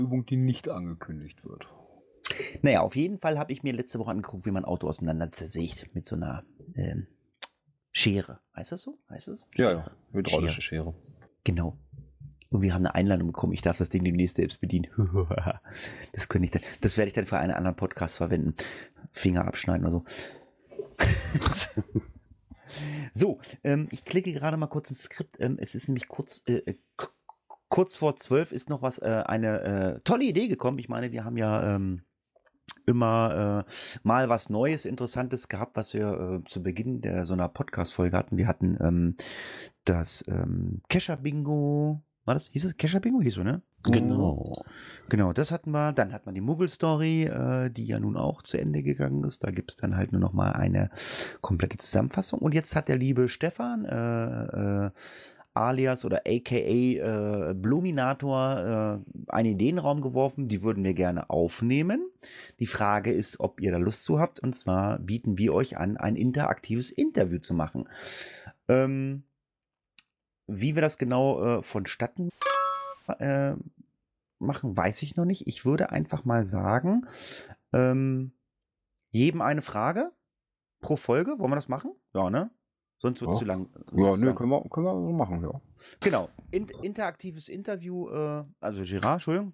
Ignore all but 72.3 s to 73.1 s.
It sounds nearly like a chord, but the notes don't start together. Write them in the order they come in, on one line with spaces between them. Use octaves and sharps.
D6 C#5 E6 C#6